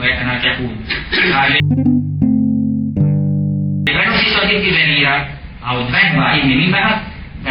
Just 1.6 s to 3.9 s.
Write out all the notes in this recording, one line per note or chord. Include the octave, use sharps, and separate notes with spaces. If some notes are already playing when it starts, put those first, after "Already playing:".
Already playing: G2 D3
B3
C4
B3 D4
A3 C4
G2 D3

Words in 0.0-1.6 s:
ويتناكحون قال